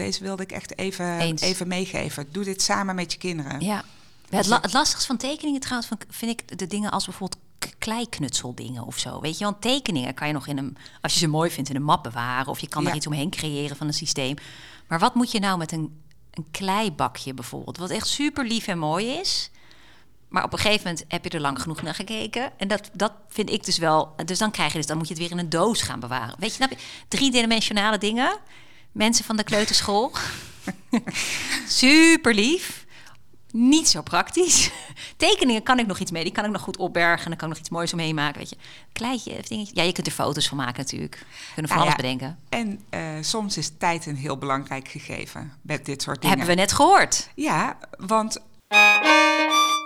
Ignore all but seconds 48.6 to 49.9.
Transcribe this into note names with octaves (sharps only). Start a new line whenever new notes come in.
G#3 D#6
D#4 D5
D6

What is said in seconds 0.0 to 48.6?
Deze wilde ik echt even, Eens. even meegeven. Doe dit samen met je kinderen. Ja. Het, la- het lastigste van tekeningen trouwens vind ik de dingen als bijvoorbeeld kleiknutseldingen of zo. Weet je, want tekeningen kan je nog in een, als je ze mooi vindt, in een map bewaren. Of je kan Ja. er iets omheen creëren van een systeem. Maar wat moet je nou met een, een kleibakje bijvoorbeeld? Wat echt super lief en mooi is. Maar op een gegeven moment heb je er lang genoeg naar gekeken. En dat, dat vind ik dus wel. Dus dan krijg je dus, dan moet je het weer in een doos gaan bewaren. Weet je, je? Driedimensionale dingen. Mensen van de kleuterschool. Super lief. Niet zo praktisch. Tekeningen kan ik nog iets mee. Die kan ik nog goed opbergen. En dan kan ik nog iets moois omheen maken. Weet je. Kleintje, dingetje. Ja, je kunt er foto's van maken natuurlijk. Kunnen van Nou alles ja, bedenken. En eh, soms is tijd een heel belangrijk gegeven met dit soort dingen. Hebben we net gehoord. Ja, want